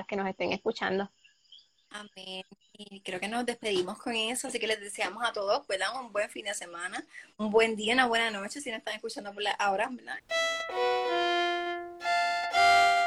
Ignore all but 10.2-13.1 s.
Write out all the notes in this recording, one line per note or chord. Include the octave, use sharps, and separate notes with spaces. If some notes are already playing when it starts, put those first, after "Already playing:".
E5
F#4 B4
F4
F5 A5
G4 F5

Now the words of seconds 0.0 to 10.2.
que nos estén escuchando. Amén. Y creo que nos despedimos con eso, así que les deseamos a todos, ¿verdad? Un buen fin de semana, un buen día, una buena noche, si nos están escuchando ahora, ¿verdad?